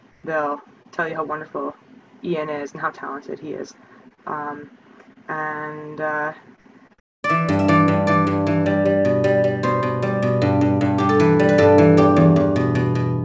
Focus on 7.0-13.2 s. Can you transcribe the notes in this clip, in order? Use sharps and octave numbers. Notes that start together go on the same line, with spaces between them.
D5
E3 E5
G2
E5
E3 D5
G2
E3 D5
G2
E3
G3
G3
B2
G3
G3
B2 C5
B2
G3
B2
G2
G2
G2
G2 G4
A4
E3 B4
G3
B4
G2 A4
E3
E2 G4
E2
E2
B2
B2
B2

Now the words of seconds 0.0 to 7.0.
they'll tell you how wonderful Ian is and how talented he is. Um, and uh,